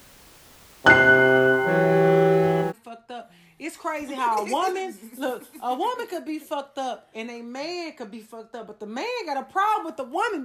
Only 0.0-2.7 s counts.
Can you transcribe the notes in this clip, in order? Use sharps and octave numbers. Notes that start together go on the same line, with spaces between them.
C3 F#6 C7
E3 F#3 G4